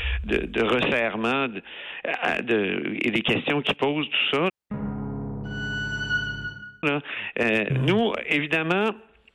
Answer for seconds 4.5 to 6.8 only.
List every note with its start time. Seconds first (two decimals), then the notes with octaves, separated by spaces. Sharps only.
4.71 G#1 C#3 G#3
5.49 F#6